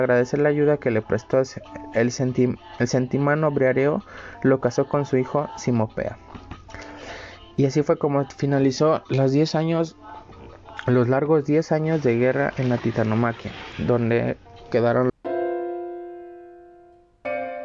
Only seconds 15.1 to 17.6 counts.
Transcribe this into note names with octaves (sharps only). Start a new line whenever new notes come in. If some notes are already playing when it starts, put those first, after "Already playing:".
F4 B4 C5 E5
C4 C5 D5 F5 C#7 D#7